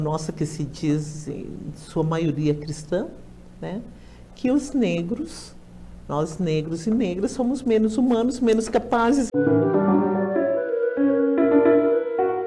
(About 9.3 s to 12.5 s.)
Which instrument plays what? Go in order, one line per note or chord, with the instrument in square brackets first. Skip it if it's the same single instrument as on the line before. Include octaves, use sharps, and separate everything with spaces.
[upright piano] D3 [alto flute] B4
[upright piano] E3 [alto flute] A#4
[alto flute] G4
[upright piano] G3 [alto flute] D4
[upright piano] F#3
[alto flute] G4
[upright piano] G3
[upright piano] F#4 [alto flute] D5
[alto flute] D5
[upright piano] E4 [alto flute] C#5
[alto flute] B4
A#4
B4
[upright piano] C#4 [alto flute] C#5
[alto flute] A#4
B4
A#4
[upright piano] E4 [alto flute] A#4
[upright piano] D4
E4
[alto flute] A#4
B4
A#4
[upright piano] F#4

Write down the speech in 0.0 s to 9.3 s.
a nossa, que se diz em sua maioria cristã, né? Que os negros, nós negros e negras, somos menos humanos, menos capazes,